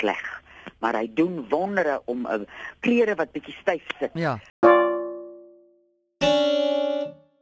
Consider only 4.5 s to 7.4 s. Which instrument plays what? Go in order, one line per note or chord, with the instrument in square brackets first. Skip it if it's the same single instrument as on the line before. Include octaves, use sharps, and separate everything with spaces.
[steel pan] F4 C#5 D5
[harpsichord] C#4 D4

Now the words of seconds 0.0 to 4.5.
sleg maar hy doen wondere om 'n uh, klere wat bietjie styf sit. Ja.